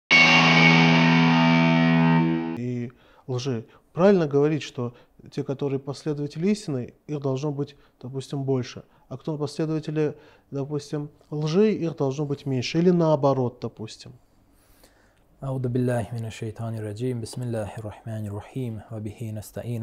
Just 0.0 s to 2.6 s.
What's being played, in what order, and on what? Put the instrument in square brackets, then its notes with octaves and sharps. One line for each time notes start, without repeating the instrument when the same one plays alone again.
[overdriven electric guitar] E2 C#5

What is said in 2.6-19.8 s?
и лжи. Правильно говорить, что те, которые последователи истины, их должно быть, допустим, больше. А кто последователи, допустим, лжи, их должно быть меньше. Или наоборот, допустим. أعوذ بالله من الشيطان الرجيم بسم الله الرحمن الرحيم وبه نستعين